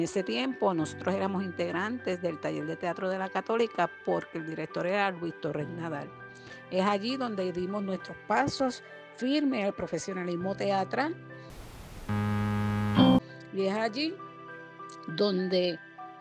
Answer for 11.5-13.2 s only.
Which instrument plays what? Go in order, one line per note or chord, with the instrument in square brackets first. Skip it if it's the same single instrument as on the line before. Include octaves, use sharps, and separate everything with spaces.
[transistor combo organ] G#2
[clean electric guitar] B1 C4